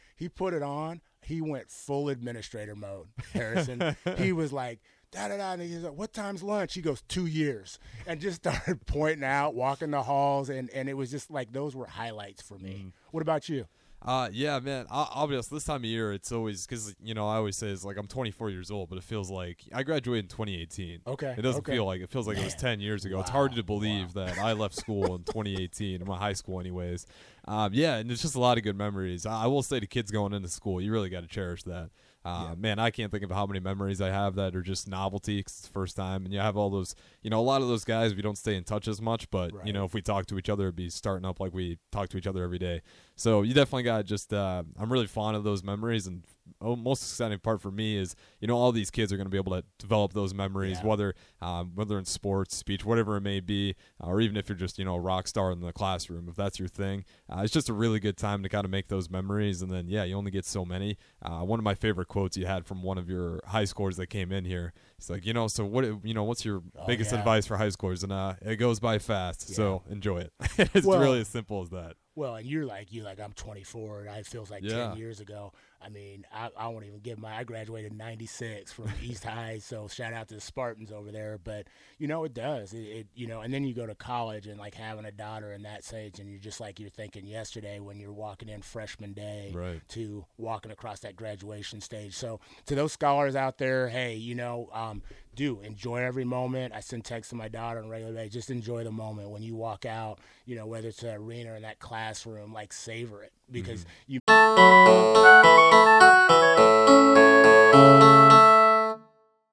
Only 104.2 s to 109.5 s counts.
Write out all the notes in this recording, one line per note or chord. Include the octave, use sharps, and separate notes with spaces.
A3 A5
F#3 B5
B5
A2
A3
F#5
E3 B5
C#6
A3 B5
A5
F#4 F#5
E3 E5
C#5
A2 E5
C#4
A2 C#5
A2
C#3 E5
A3
A3